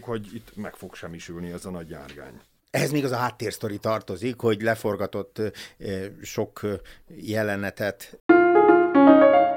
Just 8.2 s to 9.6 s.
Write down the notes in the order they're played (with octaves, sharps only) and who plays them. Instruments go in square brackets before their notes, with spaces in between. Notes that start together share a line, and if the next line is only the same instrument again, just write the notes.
[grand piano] F4
G#4
F4
C#4
D#4
C#5
F5